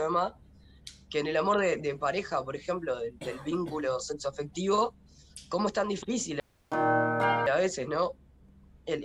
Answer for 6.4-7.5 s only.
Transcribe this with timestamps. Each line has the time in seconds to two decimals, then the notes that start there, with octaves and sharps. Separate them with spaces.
6.72 A#2 D#3
7.20 A#3 F5 G5